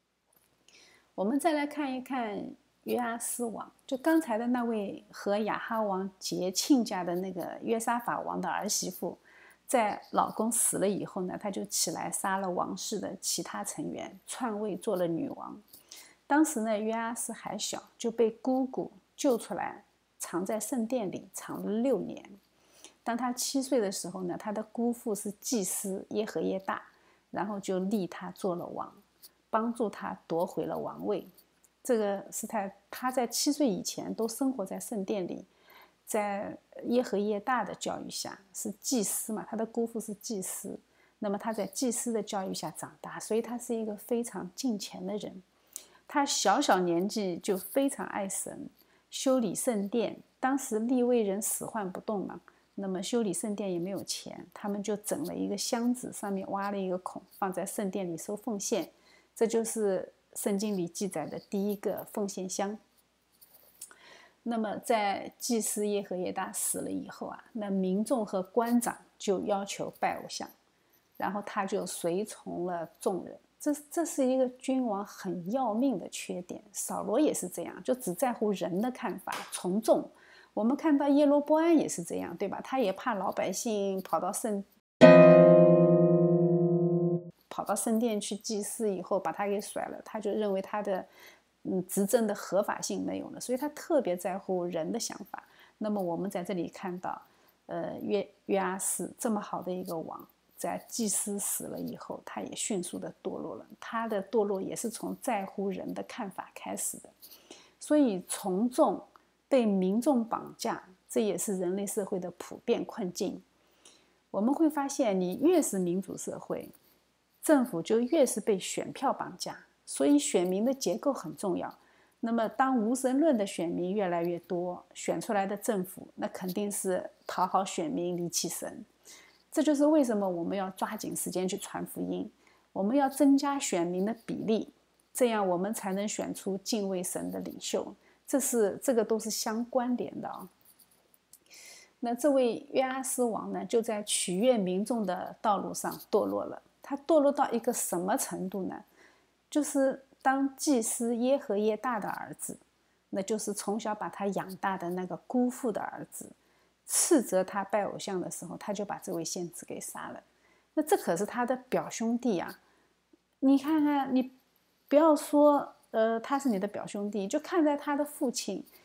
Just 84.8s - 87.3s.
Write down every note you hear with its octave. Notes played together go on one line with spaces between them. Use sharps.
E3 F3 C4 D#5